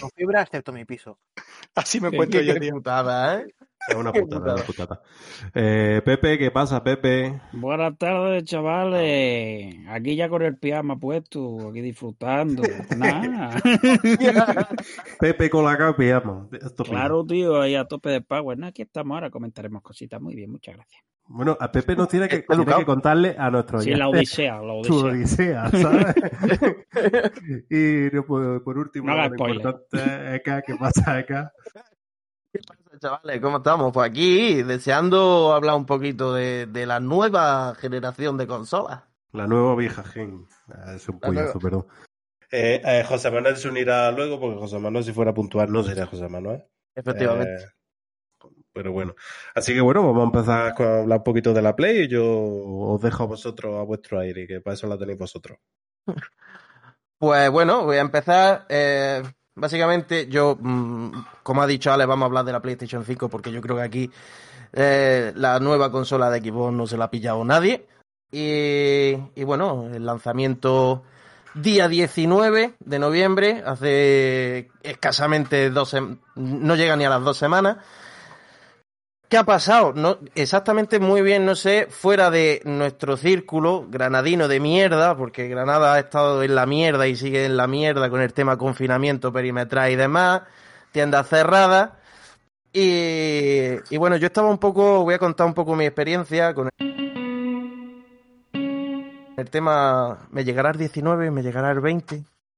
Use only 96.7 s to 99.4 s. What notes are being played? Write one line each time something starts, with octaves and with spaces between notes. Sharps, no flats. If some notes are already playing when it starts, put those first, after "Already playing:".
C#4
C#4
B3
C#4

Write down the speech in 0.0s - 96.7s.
con fibra excepto mi piso. Así me encuentro yo, tío. putada, ¿eh? Es una putada, una putada. Eh, Pepe, ¿qué pasa, Pepe? Buenas tardes, chavales. Aquí ya con el pijama puesto, aquí disfrutando. Nada. Pepe con la capa pijama. Claro, tío, ahí a tope de power. Aquí estamos ahora, comentaremos cositas. Muy bien, muchas gracias. Bueno, a Pepe nos tiene que, tiene que contarle a nuestro Sí, la odisea, la su odisea. odisea, ¿sabes? y por, por último, No lo spoiler. importante, Eka, ¿qué pasa, Eka? ¿Qué pasa, chavales? ¿Cómo estamos? Pues aquí, deseando hablar un poquito de, de la nueva generación de consolas. La nueva vieja gen. Ah, Es un pollazo, perdón. Eh, eh, José Manuel se unirá luego, porque José Manuel, si fuera puntual, no sería José Manuel. Efectivamente. Eh, pero bueno. Así que bueno, vamos a empezar con hablar un poquito de la Play y yo os dejo a vosotros a vuestro aire, que para eso la tenéis vosotros. Pues bueno, voy a empezar. eh, básicamente, yo, mm, como ha dicho Ale, vamos a hablar de la PlayStation 5 porque yo creo que aquí eh, la nueva consola de Xbox no se la ha pillado nadie. Y, y bueno, el lanzamiento día 19 de noviembre, hace escasamente dos no llega ni a las dos semanas. ¿Qué ha pasado? No, exactamente muy bien, no sé, fuera de nuestro círculo granadino de mierda, porque Granada ha estado en la mierda y sigue en la mierda con el tema confinamiento perimetral y demás, tiendas cerradas. Y, y bueno, yo estaba un poco, voy a contar un poco mi experiencia con